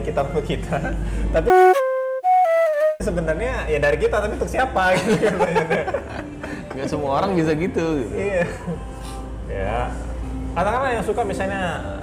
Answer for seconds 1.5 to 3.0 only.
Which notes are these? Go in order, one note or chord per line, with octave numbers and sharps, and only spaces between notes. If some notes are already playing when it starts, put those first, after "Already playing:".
Already playing: F#4
C#5
C5
F#5
E5
D#5
D5
D#5